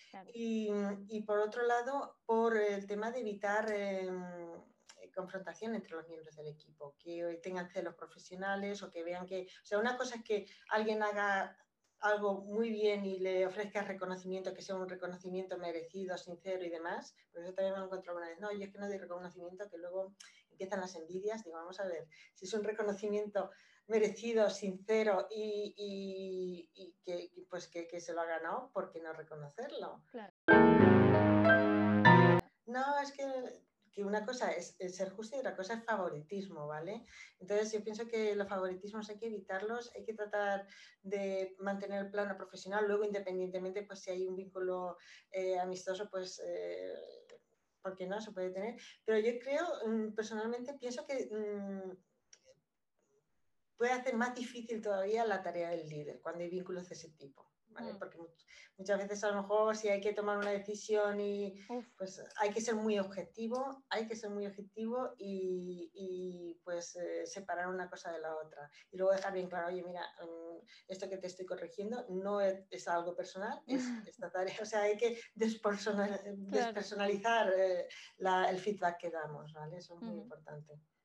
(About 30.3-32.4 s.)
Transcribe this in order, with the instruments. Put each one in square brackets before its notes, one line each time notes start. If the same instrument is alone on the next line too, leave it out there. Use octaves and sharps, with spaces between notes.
[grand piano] D#2 A4 G6 [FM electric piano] E3 G#3
[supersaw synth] G#2 [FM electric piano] C3 F#3
[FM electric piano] D#4
[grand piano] E5 G6
[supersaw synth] B2 F3 [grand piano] A#5 A6 [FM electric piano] B5 B6